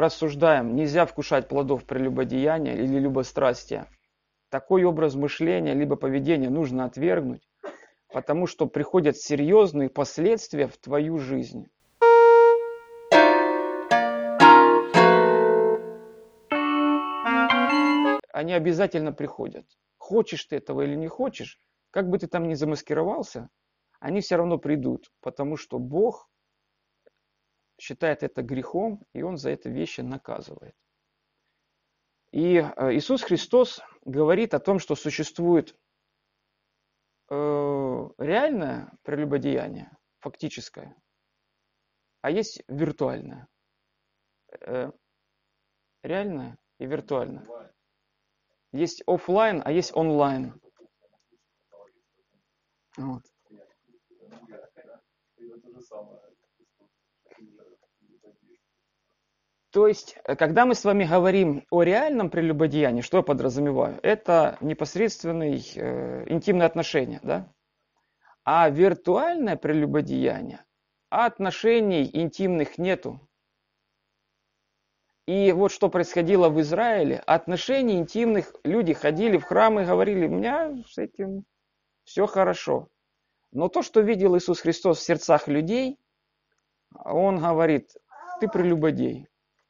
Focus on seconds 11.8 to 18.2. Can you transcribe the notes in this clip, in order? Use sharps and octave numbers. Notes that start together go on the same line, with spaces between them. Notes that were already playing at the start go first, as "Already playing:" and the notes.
A#4
D#4 F4 F#4 C5 D5 E5
A#3 D5
C#4 D#4 F4 A#4 A#5
F3 A3 A#3 F#4 B4
D4 F#4 A4
A#3 C4 F5
B3 C#4 G5 C6
D4 A5 B5 C7
G#4 C#5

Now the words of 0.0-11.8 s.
рассуждаем, нельзя вкушать плодов прелюбодеяния или любострастия. Такой образ мышления либо поведения нужно отвергнуть, потому что приходят серьезные последствия в твою жизнь.